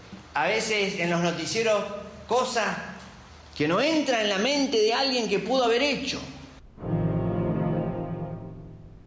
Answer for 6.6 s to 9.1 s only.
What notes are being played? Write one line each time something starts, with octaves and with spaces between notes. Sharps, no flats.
A1 C3 D#3 F3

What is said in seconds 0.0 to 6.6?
a veces en los noticieros, cosas que no entran en la mente de alguien que pudo haber hecho.